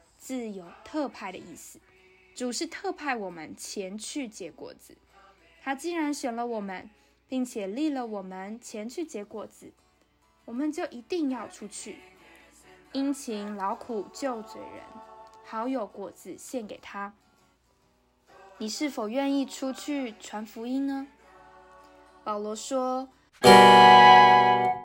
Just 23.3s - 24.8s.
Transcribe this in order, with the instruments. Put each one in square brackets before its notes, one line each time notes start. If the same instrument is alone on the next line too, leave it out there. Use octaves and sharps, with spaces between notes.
[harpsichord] B2 G3 A#4 [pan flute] F#5 [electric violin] G#5 B5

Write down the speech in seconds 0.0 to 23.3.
字有特派的意思。主是特派我们前去结果子，他既然选了我们，并且立了我们前去结果子，我们就一定要出去，殷勤劳苦救罪人，好有果子献给他。你是否愿意出去传福音呢？保罗说，